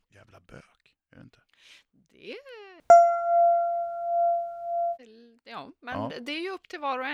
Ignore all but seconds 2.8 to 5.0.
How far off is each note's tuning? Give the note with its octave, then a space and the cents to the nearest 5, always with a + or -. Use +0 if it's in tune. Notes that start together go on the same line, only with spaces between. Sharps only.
F5 -30